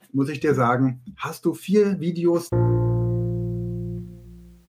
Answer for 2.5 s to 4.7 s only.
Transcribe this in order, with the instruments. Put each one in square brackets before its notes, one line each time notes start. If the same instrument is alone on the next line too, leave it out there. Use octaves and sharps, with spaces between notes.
[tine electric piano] A#1 F3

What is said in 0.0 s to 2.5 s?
muss ich dir sagen, hast du vier Videos